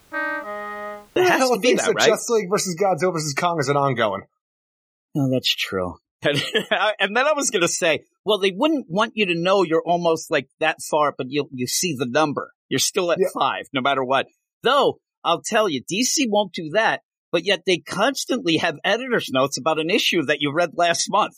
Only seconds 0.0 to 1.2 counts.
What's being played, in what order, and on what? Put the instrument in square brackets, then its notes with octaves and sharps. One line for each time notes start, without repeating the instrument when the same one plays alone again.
[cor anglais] D4 [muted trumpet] D#4
[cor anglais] G#3 [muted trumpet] D#5